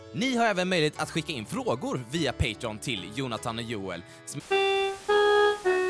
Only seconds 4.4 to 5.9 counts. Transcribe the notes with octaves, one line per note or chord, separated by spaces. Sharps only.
G4
G#4
F#4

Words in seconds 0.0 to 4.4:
Ni har även möjlighet att skicka in frågor via Patreon till Jonathan och Joel som